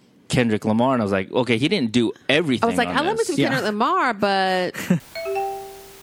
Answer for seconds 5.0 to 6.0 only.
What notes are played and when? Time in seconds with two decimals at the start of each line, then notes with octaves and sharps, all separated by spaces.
5.15 E5
5.25 G4
5.35 G5